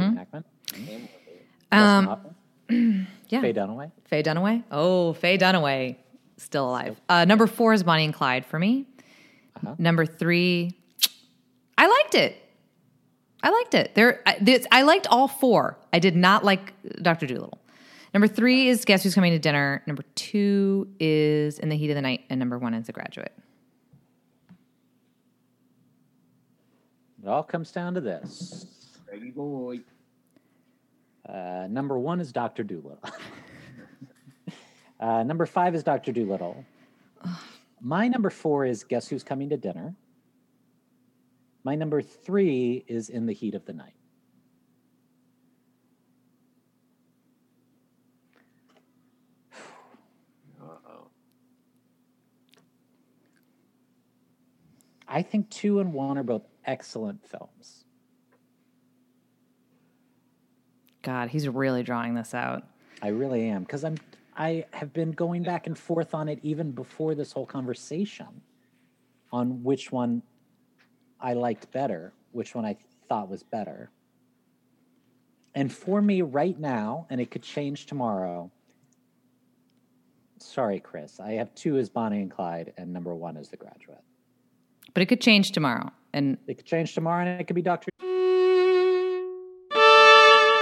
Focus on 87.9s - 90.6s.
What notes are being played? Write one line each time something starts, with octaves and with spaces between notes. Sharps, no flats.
F#4
A4 D5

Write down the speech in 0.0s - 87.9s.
Gene Hackman. And- Um, yeah. Faye Dunaway. Faye Dunaway. Oh, Faye Dunaway, still alive. Uh, number four is Bonnie and Clyde for me. Uh-huh. Number three, I liked it. I liked it. There, I, this, I liked all four. I did not like Doctor Dolittle. Number three is Guess Who's Coming to Dinner. Number two is In the Heat of the Night, and number one is The Graduate. It all comes down to this. Reggie boy. Uh, number one is Doctor Dolittle. uh, number five is Doctor Dolittle. My number four is Guess Who's Coming to Dinner. My number three is In the Heat of the Night. Uh oh. I think two and one are both excellent films. God, he's really drawing this out. I really am because I'm I have been going back and forth on it even before this whole conversation on which one I liked better, which one I thought was better. And for me right now, and it could change tomorrow. Sorry, Chris. I have two as Bonnie and Clyde, and number one is The Graduate. But it could change tomorrow, and It could change tomorrow, and it could be Doctor